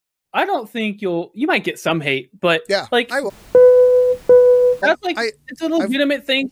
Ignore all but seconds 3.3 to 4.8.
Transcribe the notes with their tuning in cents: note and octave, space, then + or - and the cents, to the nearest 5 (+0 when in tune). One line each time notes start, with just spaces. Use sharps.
B4 +20
B4 +5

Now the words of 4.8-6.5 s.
that's like I- it's a legitimate thing.